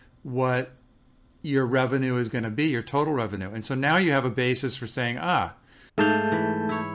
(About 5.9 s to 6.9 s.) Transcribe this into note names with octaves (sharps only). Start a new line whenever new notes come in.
G#2 A3 F5 A5 G6
E3
E4 C#5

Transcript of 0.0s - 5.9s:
what your revenue is going to be, your total revenue. And so now you have a basis for saying, ah,